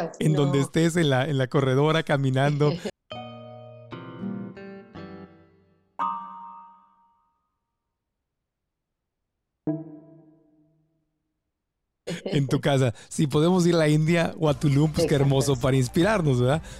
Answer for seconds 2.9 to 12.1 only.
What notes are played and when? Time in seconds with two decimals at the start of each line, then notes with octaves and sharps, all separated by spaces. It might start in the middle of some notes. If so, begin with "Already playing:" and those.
3.12 A#2 D#5 F#5
3.92 C3 E3 F3
4.19 A#2 G3 A#3
4.57 G3 A3
4.95 F#2 E3 G3
5.99 A#5 C6 D6 D#6
9.67 D#3 E4